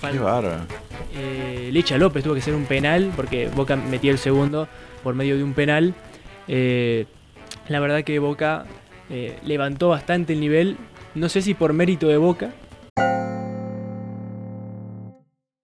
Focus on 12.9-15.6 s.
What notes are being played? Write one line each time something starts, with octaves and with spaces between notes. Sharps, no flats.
A2 F#3 A3 C4 C5 F5 G5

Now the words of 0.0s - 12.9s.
falta. Eh, Licha López tuvo que ser un penal porque Boca metió el segundo por medio de un penal. Eh, la verdad que Boca eh, levantó bastante el nivel. No sé si por mérito de Boca